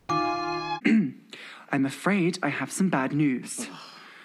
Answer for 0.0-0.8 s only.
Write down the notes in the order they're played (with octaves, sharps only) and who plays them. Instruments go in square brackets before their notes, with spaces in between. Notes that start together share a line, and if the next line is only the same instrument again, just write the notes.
[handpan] D#3 D#4 [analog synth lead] F4 [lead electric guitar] G#5 [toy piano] D6